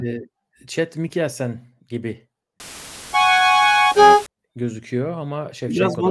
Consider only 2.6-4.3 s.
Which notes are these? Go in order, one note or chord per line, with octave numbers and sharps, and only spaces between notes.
F#5 G#5 C#6
F2 F#3 G#4 G5